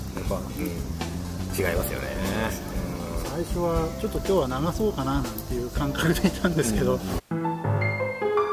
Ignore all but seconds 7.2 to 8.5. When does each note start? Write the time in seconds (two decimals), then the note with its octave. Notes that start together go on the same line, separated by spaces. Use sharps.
7.31 E3
7.44 A5
7.64 G#1
7.81 C7
8.00 C5
8.22 G#4
8.37 D6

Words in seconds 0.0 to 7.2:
やっぱ、うん、違いますよね、最初はちょっと今日は長そうかななんていう感覚でいたんですけど、